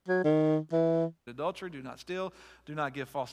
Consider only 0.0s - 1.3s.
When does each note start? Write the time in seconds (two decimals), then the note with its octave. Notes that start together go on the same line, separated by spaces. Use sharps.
0.08 F#3
0.24 D#3
0.72 E3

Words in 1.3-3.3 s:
adultery. Do not steal. Do not give false